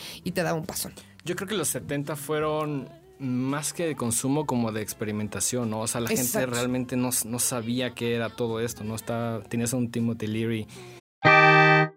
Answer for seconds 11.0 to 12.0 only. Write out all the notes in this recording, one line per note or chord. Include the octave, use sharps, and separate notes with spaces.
D#3 G4 D#5 G5 A5 D6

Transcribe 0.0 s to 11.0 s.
y te daba un pasón. Yo creo que los 70 fueron más que de consumo como de experimentación, ¿no? O sea, la gente realmente no, no, sabía qué era todo esto, ¿no? Estaba, tenías un Timothy Leary